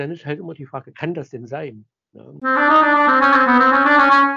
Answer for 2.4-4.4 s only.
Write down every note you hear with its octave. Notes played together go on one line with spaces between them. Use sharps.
C4
D4
D#4
D4
D4
C4
C#4
C4
B3
C4
C#4
D4
C#4
C#4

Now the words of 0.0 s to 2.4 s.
dann ist halt immer die Frage, kann das denn sein? Ja,